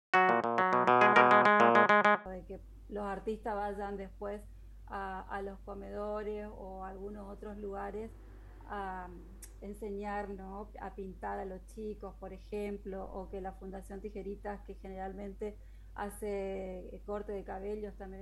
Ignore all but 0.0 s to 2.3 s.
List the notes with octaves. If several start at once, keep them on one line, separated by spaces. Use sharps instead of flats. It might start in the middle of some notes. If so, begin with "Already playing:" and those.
F#3 F#4
A#2
A#2
F#3
B2
B2
G#3 G#4
B2 A#4
G#3
G#3
A#2
G#3
G#3
G#3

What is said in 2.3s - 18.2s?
de que los artistas vayan después a, a los comedores o a algunos otros lugares a enseñar a pintar a los chicos, por ejemplo, o que la Fundación Tijeritas, que generalmente hace eh, corte de cabellos también